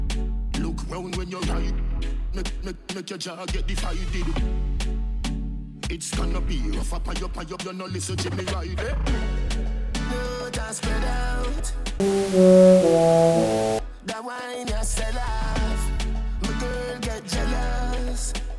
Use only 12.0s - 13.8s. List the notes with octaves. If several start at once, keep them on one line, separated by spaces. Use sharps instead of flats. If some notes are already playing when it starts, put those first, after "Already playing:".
Already playing: G3
F#3
E3
A2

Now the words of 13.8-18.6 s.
That wine you sell off. My girl get jealous.